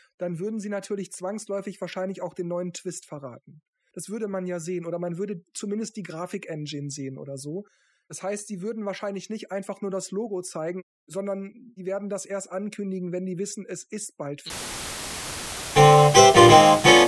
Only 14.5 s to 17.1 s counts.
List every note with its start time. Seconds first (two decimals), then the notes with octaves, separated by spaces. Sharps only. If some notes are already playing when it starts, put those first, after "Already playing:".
15.76 D3 C4
16.15 G4 B4 C5 E5
16.34 A#1 G2 F3 F4 D5 C6
16.48 D#3 G#3 A#3 C4
16.84 F3 B3 C#4 D4 A4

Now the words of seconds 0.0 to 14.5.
dann würden sie natürlich zwangsläufig wahrscheinlich auch den neuen Twist verraten. Das würde man ja sehen oder man würde zumindest die Grafik-Engine sehen oder so. Das heißt, die würden wahrscheinlich nicht einfach nur das Logo zeigen, sondern die werden das erst ankündigen, wenn die wissen, es ist bald Mhm.